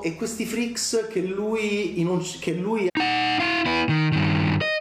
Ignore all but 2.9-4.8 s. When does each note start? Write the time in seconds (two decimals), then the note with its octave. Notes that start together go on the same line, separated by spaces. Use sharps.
2.97 D#4 F#5
3.40 E4 F5
3.66 B3 E4
3.89 D#3
4.12 G2 D#3
4.61 D#5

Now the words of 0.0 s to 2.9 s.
e questi freaks che lui, in, che lui